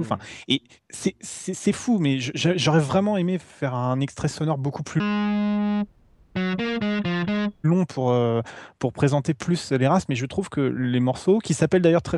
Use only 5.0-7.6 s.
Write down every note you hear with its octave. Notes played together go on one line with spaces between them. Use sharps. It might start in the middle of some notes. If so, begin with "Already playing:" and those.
Already playing: G#3
F#3
A#3
G#3
F3
G#3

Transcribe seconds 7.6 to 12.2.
long pour, euh, pour présenter plus les races, mais je trouve que les morceaux, qui s'appellent d'ailleurs très